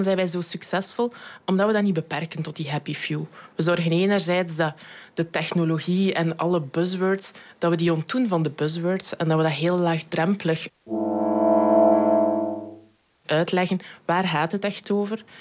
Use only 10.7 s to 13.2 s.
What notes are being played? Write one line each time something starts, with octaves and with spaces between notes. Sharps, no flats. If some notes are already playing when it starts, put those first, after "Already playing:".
G#2 A3 E4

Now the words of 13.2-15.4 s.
uitleggen. Waar gaat het echt over?